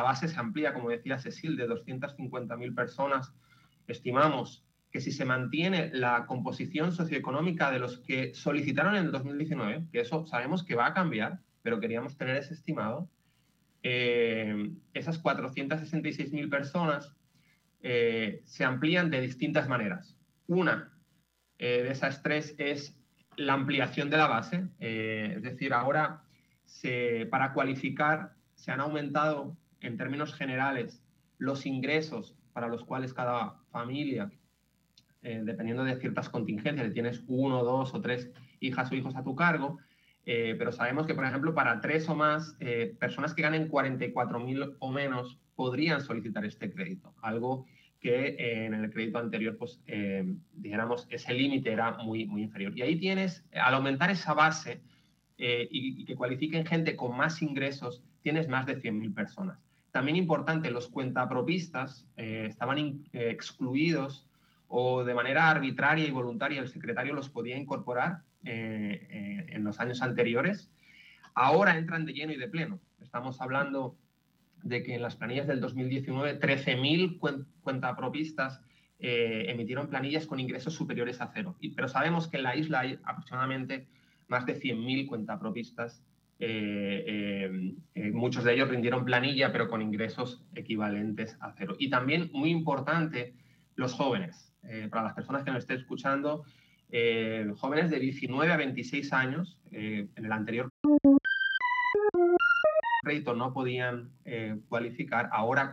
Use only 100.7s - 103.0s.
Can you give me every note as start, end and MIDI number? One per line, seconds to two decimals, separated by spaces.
100.84 100.97 62
101.04 101.17 61
101.25 101.57 91
101.61 101.93 83
101.95 102.09 68
102.14 102.37 65
102.40 102.63 89
102.64 102.79 75
102.83 103.00 82